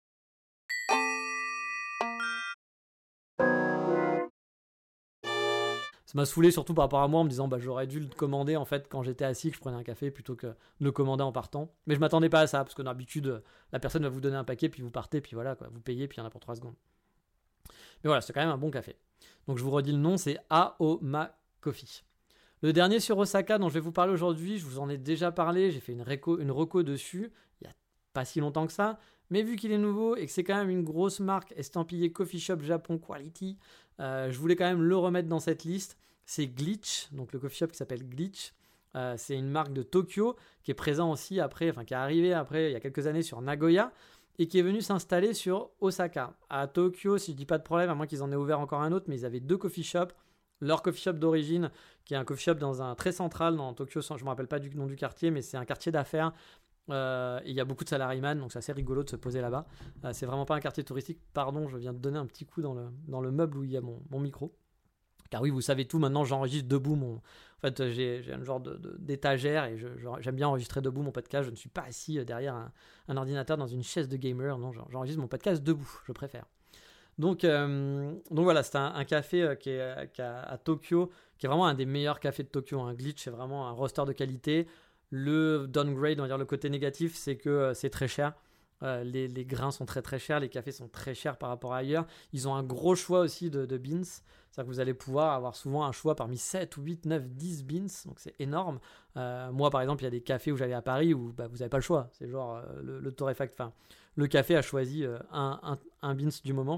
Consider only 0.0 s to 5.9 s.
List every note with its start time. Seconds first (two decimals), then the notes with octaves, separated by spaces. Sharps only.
0.70 A#6 B6
0.89 C4 A4 G5 D6 D#7
2.01 A#3
2.20 F6 G6
3.40 D#3 F#3 B3 C5 G#6
3.86 D#4 F4 B4
5.25 A#2 G#4 D5